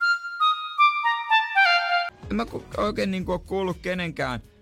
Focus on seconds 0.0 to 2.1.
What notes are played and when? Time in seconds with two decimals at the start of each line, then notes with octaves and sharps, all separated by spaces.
0.01 F6
0.40 D#6
0.78 D6
1.04 A#5
1.30 A5
1.55 G5
1.66 F5
1.88 F5